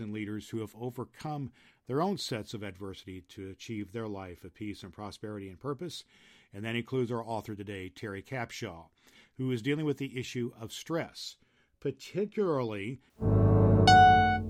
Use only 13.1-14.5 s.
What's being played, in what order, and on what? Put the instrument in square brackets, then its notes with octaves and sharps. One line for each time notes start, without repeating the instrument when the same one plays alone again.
[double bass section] G#1 F#2 A3
[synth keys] F#5